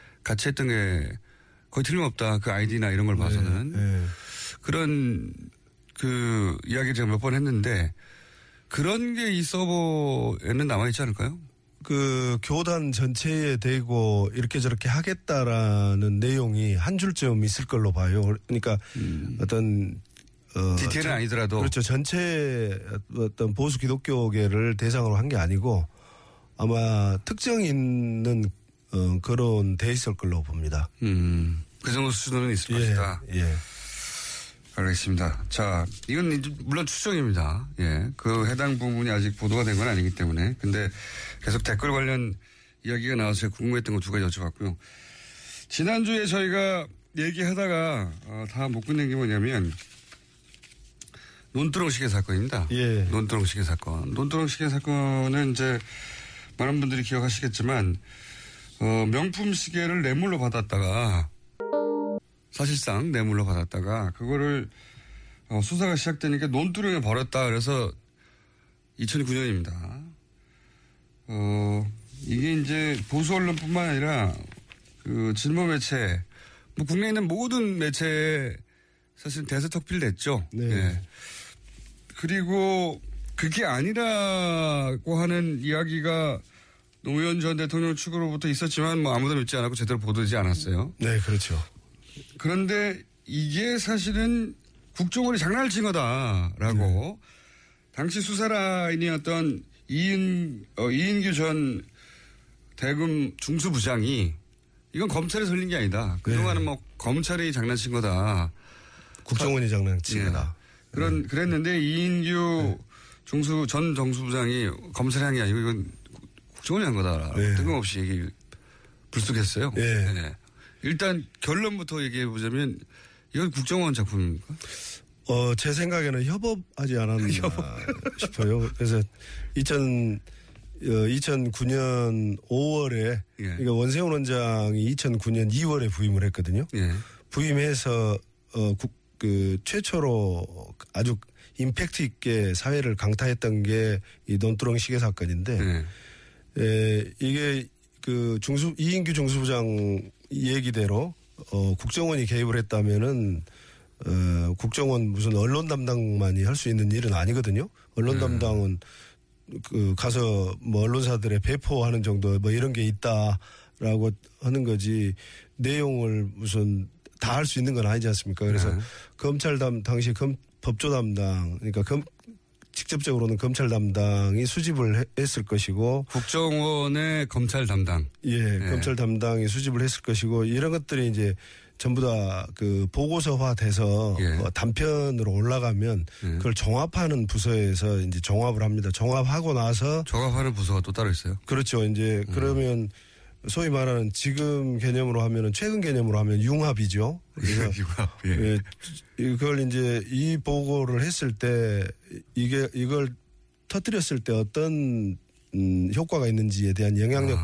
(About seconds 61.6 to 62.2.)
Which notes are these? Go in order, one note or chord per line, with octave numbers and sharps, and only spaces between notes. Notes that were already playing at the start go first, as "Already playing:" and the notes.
Already playing: G#3 G4 A#4
D4